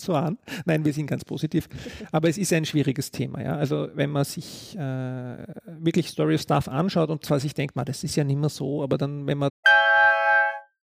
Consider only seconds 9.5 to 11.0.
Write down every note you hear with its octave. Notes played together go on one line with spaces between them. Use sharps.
C#5 E5 G#5 G6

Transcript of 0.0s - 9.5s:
so an. Nein, wir sind ganz positiv. Aber es ist ein schwieriges Thema, ja. Also wenn man sich äh, wirklich Story of Stuff anschaut und zwar sich denkt, man, das ist ja nicht mehr so, aber dann, wenn man